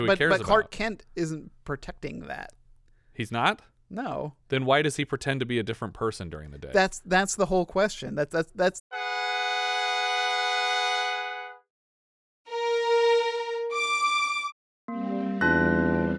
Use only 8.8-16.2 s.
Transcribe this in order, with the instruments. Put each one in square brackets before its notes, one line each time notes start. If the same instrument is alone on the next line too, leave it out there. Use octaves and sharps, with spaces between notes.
[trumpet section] G#4 B4 F#5
[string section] A#4
D6
[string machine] G3 C4 [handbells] A#3
[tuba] E2 [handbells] D4 F4 A#6 [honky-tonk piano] F#6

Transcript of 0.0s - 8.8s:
he but, cares but Clark about. Kent isn't protecting that. He's not. No, Then why does he pretend to be a different person during the day? that's that's the whole question. That's that's that's